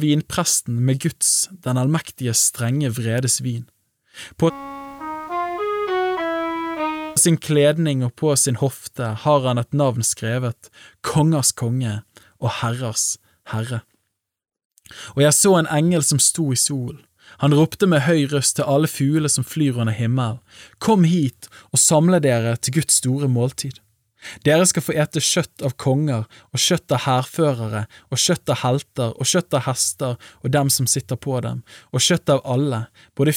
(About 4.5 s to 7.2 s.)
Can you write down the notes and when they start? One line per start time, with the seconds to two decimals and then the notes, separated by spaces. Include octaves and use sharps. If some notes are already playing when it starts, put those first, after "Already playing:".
Already playing: C#4
4.99 D#4
5.29 F4
5.59 G#4
5.88 F#4
6.18 E4
6.77 D#4